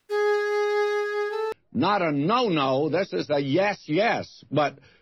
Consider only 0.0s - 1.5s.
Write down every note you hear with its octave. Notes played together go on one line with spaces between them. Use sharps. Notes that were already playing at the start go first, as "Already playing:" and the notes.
G#4
A4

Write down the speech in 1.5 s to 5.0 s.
not a no no, this is a yes yes, but